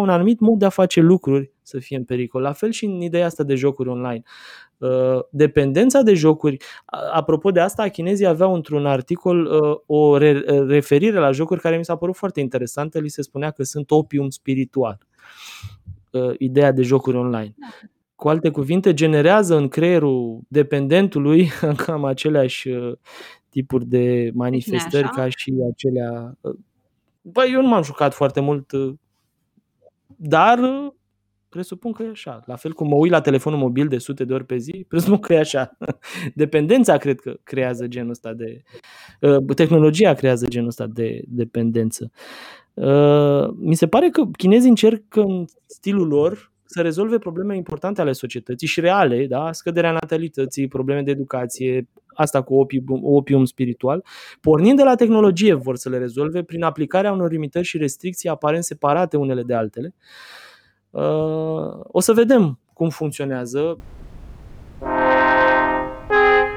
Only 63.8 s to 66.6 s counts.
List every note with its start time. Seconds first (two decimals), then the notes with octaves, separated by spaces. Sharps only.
64.84 C3 F3 C4 D#4
66.11 C4 G#4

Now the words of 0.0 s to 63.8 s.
un anumit mod de a face lucruri să fie în pericol. La fel și în ideea asta de jocuri online. Uh, dependența de jocuri. Apropo de asta, chinezii aveau într-un articol uh, o referire la jocuri care mi s-a părut foarte interesantă. Li se spunea că sunt opium spiritual. Uh, ideea de jocuri online. Cu alte cuvinte, generează în creierul dependentului cam aceleași tipuri de manifestări ca și acelea. Băi, eu nu m-am jucat foarte mult, dar presupun că e așa. La fel cum mă uit la telefonul mobil de sute de ori pe zi, presupun că e așa. Dependența cred că creează genul ăsta de... Uh, tehnologia creează genul ăsta de dependență. Uh, mi se pare că chinezii încercă în stilul lor să rezolve probleme importante ale societății și reale, da? scăderea natalității, probleme de educație, asta cu opium, opium spiritual, pornind de la tehnologie vor să le rezolve prin aplicarea unor limitări și restricții aparent separate unele de altele. Uh, Uh, o să vedem cum funcționează.